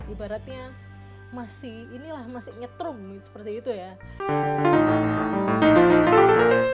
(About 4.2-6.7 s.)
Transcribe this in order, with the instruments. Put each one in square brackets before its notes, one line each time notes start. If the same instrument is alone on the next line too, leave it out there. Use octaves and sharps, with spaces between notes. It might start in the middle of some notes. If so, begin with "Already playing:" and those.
Already playing: [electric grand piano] G4
D3
D3
D3
F4
A1 D#4
A2
A1
A2
G3
A2
A#1 D#4
F3 F4
A#1 D#4
A#1 F4
A4
A#1 G4
A4
A#2 A#4
C5